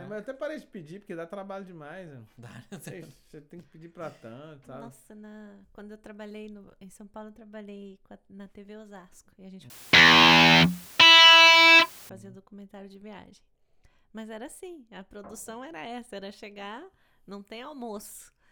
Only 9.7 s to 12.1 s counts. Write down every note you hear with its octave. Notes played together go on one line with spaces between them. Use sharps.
E2
E4